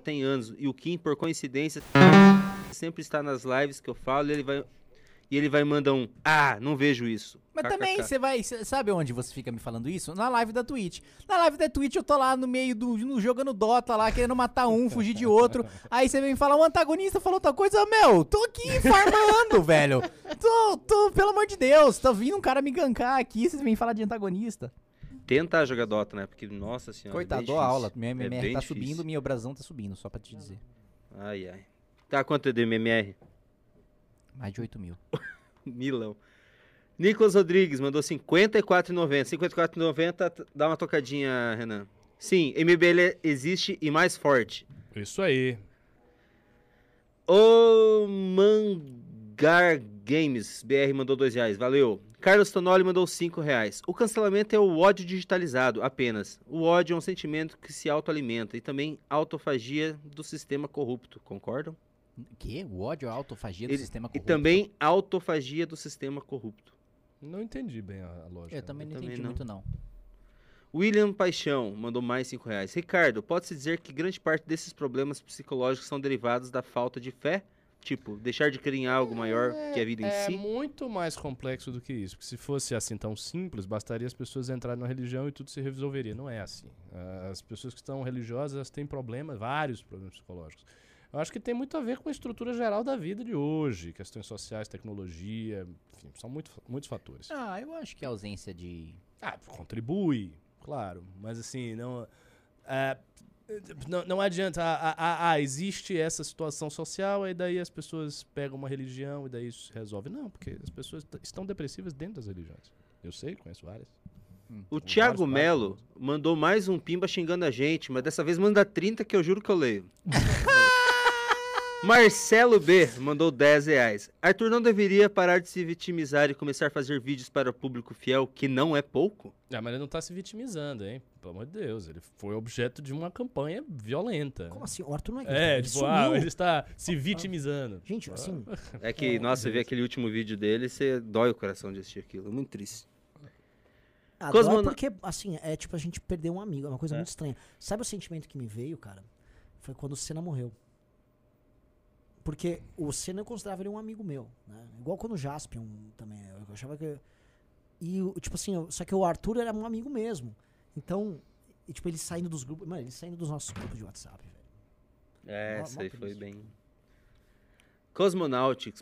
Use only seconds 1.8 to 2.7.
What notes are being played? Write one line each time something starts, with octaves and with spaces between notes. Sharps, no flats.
C#3
F#3
D#3
G3